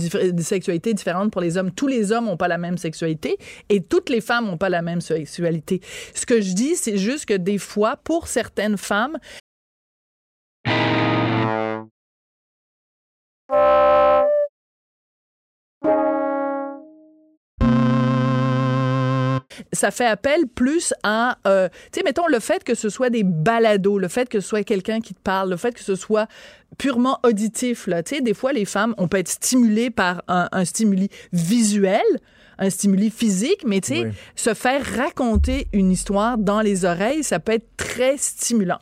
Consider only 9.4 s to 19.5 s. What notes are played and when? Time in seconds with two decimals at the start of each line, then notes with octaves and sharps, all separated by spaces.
10.67 A#2 D#3 G#3 C4 D#4 E4
11.26 A2
13.52 C4 D5
15.84 C#4 D#4 G#4
17.61 C3 A#3